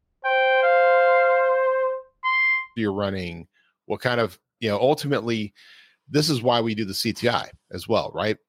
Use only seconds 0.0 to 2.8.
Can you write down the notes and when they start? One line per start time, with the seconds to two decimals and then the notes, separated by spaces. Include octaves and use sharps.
0.25 C5 G5
0.63 F5
2.24 C6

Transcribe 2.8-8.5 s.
are you running? What kind of you know ultimately this is why we do the CTI as well, right?